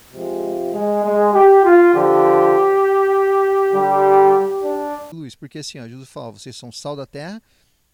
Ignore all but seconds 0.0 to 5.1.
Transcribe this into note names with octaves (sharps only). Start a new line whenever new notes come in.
C3 F3 G#3
G#3
G#3
G4
F4
D3 F3 G4
D3 G3
D4